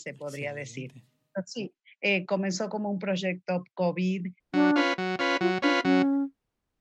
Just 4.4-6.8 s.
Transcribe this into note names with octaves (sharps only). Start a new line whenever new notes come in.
F#3 D4
C#4 F4 B4
F#3
C#4 F4 B4
F#3 F4
C#4 D4 F4 B4
F#3 C#4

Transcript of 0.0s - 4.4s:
se podría decir. Sí, eh, comenzó como un proyecto COVID